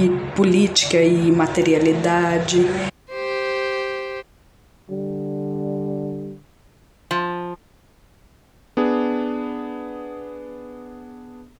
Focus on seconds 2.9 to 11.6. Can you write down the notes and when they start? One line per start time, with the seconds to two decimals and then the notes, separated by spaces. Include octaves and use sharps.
3.11 G4 C5
4.90 D3 G3
7.11 F3
8.77 B3 D4 G#4